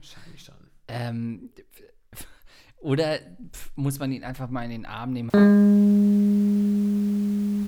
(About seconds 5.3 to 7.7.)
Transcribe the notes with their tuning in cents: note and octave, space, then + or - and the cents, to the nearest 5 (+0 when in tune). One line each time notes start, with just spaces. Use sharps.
G#3 -25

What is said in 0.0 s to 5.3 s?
Wahrscheinlich schon. Ähm, oder muss man ihn einfach mal in den Arm nehmen?